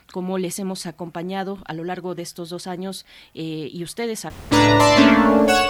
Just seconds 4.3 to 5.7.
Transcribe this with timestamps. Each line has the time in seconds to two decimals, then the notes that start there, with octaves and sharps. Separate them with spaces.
4.51 C#2 A2 D4 B4 A#5
4.79 D5 E5 A5 C6
4.96 A3 A#3 C#4 D4
5.48 C#5 F#5 E7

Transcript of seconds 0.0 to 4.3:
cómo les hemos acompañado a lo largo de estos dos años eh, y ustedes a